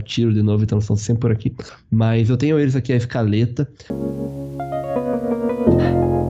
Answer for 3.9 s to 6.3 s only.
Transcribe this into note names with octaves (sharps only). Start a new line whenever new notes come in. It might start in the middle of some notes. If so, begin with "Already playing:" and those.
Already playing: C#2 G#3 A#3 C#4 F4 G#4 A#4 C#5
F5
D#5
C#5
B3 B4
A#3 A#4
A#3 A#4
B3 B4
F1 F2 F3 D#4 D#5
F4 F5
G#4 G#5